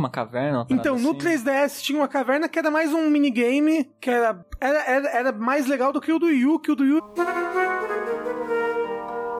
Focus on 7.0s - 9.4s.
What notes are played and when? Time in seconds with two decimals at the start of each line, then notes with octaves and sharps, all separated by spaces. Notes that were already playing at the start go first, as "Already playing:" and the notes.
Already playing: G#3
7.16 B3 F4
7.26 F#4
7.33 F4
7.40 B3
7.52 F#4
7.65 G#3
7.80 A4
7.88 A#3 G#4
8.06 A#4
8.12 D#3
8.25 B4
8.37 A#3
8.42 A#4
8.60 A#3
8.84 G3
9.08 A#3